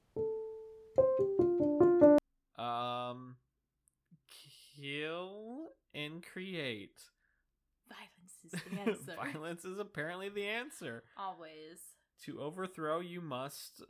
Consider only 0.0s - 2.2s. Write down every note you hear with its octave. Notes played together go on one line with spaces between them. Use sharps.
A4
C5
G4
F4
D4
F4
D4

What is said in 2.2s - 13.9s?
Um, kill and create. Violence is the answer. Violence is apparently the answer. Always. To overthrow, you must,